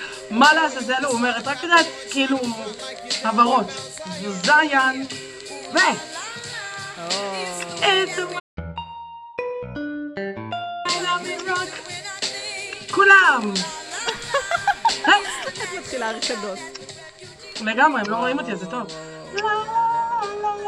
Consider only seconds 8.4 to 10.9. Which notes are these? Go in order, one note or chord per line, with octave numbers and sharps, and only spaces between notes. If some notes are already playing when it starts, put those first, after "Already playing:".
E2
A#5
B4
B1
D4
G3
A2
F5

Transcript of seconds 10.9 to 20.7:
love rock. כולם! את מתחילה רקדות. לגמרי, הם לא רואים אותי, אז זה טוב.